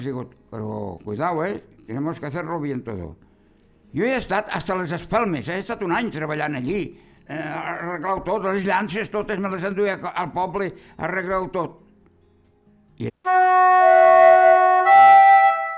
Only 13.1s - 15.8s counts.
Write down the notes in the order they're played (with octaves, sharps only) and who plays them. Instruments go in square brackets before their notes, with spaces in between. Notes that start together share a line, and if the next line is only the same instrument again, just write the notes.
[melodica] F#4
[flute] E5
[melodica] E5 [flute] G5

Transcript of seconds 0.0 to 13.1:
digo, pero cuidado, eh, tenemos que hacerlo bien todo. Jo he estat hasta les espelmes, eh, he estat un any treballant allí, eh, arreglau tot, les llances totes me les enduia al poble, arreglau tot. I